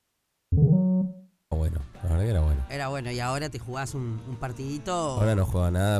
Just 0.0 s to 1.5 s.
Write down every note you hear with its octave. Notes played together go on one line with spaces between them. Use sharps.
F2
D3
C#3
D#3
F#3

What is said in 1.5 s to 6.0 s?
bueno, la verdad que era bueno. Era bueno, y ahora te jugás un, un partidito Ahora no juego nada